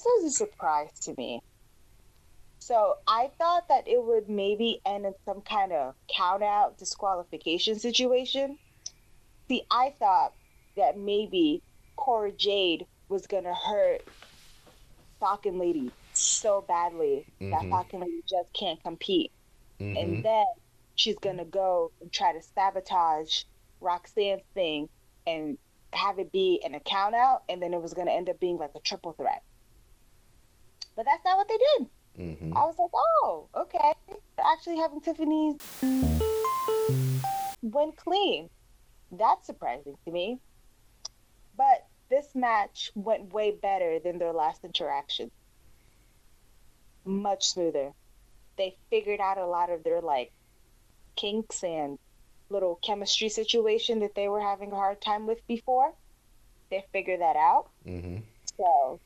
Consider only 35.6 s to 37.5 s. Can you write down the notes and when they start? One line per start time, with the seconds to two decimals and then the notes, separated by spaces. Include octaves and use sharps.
35.83 C4
36.02 D#2
36.20 A4
36.44 C6
36.68 A4
36.89 C3
37.24 G5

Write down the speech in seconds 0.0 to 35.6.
was a surprise to me. So I thought that it would maybe end in some kind of count out disqualification situation. See, I thought that maybe Cora Jade was gonna hurt Falcon Lady so badly that Mhm. Falcon Lady just can't compete. Mhm. And then she's gonna go and try to sabotage Roxanne's thing and have it be an account out, and then it was gonna end up being like a triple threat. But that's not what they did. Mhm. I was like, oh, okay. Actually having Tiffany